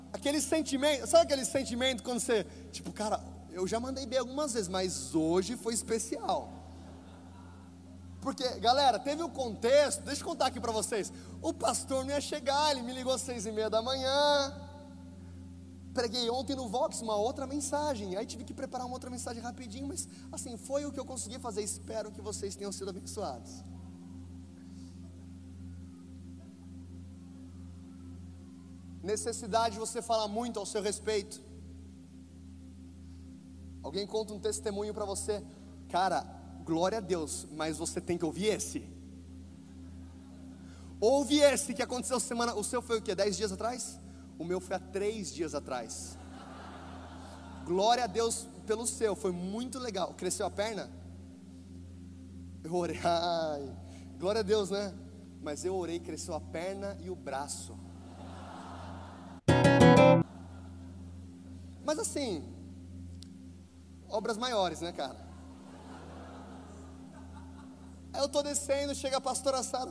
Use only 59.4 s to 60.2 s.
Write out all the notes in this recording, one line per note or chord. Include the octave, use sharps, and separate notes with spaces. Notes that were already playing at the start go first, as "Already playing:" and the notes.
B2 C#4 D#4
C#4 D#4
E3 B3 C#4
C4 D4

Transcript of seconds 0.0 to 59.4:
aquele sentimento, sabe aquele sentimento quando você, tipo, cara, eu já mandei bem algumas vezes, mas hoje foi especial. Porque, galera, teve o um contexto, deixa eu contar aqui para vocês. O pastor não ia chegar, ele me ligou às seis e meia da manhã. Preguei ontem no Vox uma outra mensagem. Aí tive que preparar uma outra mensagem rapidinho, mas assim, foi o que eu consegui fazer. Espero que vocês tenham sido abençoados. Necessidade de você falar muito ao seu respeito. Alguém conta um testemunho para você, cara, glória a Deus, mas você tem que ouvir esse. Ouve esse que aconteceu semana. O seu foi o que? Dez dias atrás? O meu foi há três dias atrás. Glória a Deus pelo seu, foi muito legal. Cresceu a perna? Eu orei, ai, glória a Deus, né? Mas eu orei, cresceu a perna e o braço.